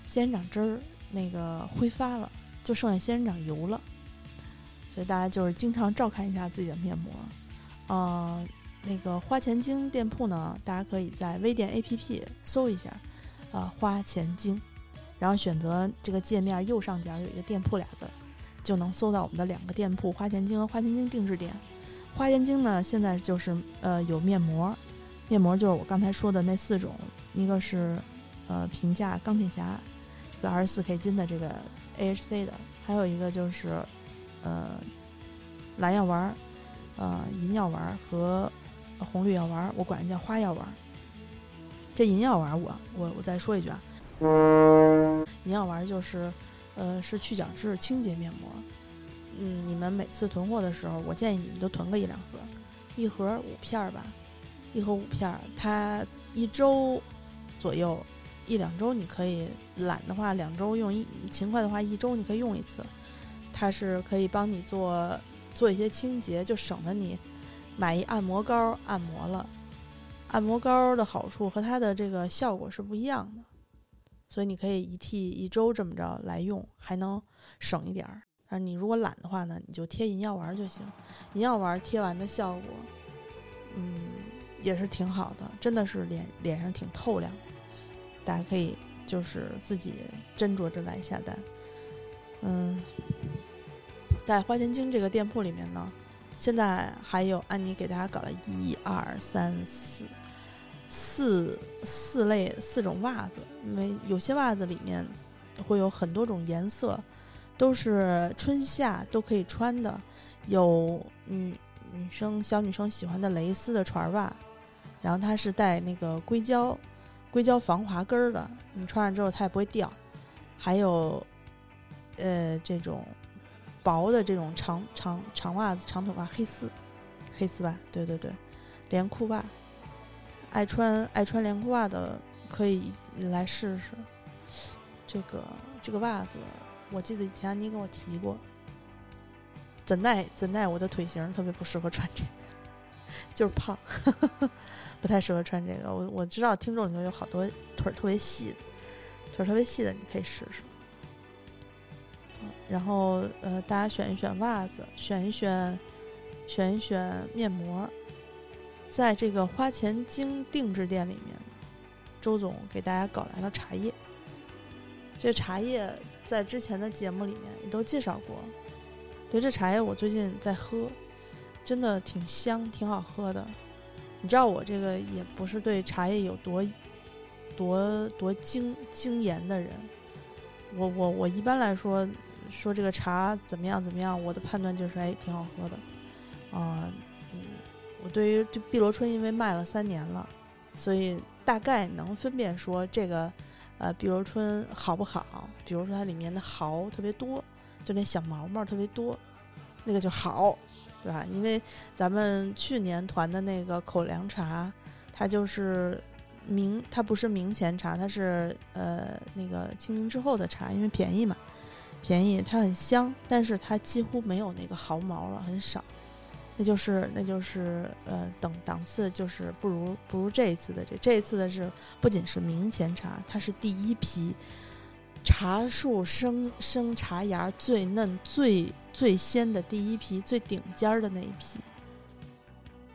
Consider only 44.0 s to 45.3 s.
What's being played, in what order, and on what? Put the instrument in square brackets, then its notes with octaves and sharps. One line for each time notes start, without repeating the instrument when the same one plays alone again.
[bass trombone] D#3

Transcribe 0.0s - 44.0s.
仙人掌汁儿那个挥发了。就剩下仙人掌油了，所以大家就是经常照看一下自己的面膜。呃，那个花钱精店铺呢，大家可以在微店 APP 搜一下，呃，花钱精，然后选择这个界面右上角有一个店铺俩字儿，就能搜到我们的两个店铺：花钱精和花钱精定制店。花间精呢，现在就是呃有面膜，面膜就是我刚才说的那四种，一个是呃平价钢铁侠，这个二十四 K 金的这个。AHC 的，还有一个就是，呃，蓝药丸儿，呃，银药丸儿和红绿药丸儿，我管它叫花药丸儿。这银药丸儿，我我我再说一句啊，